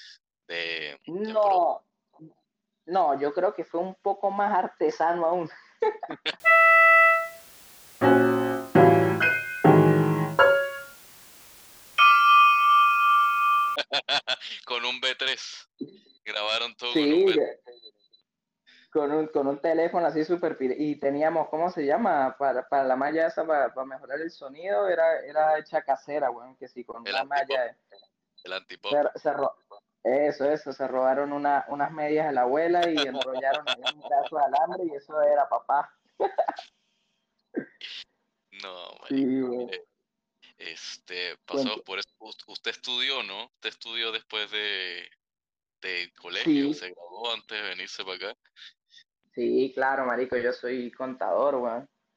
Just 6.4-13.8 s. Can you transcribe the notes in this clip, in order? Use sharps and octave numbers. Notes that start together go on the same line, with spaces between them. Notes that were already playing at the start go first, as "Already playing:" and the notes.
E5
A#1 C#4 F#4
F#2 A2 E3 F#3 G3 F4
F#6 G6 C7 D#7
A2 D#3 E3 F#3 G#3
C#5 F6
D6 D#6 F6 C#7 D#7 G7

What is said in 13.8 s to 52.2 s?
con un B3. Grabaron todo Sí, con un B3. de- con un, con un teléfono así súper pire- y teníamos, ¿cómo se llama? Para, para la malla esa, para, para mejorar el sonido, era, era hecha casera, weón, que sí, con El una antipop. malla. El antipop. Se, se ro- eso, eso, se robaron una, unas medias de la abuela y enrollaron ahí un pedazo de alambre y eso era papá. No, marico. Sí, mire, Este, pasamos por eso. Usted estudió, ¿no? Usted estudió después de, de colegio, se graduó antes de venirse para acá. Sí, claro, marico, yo soy contador, weón.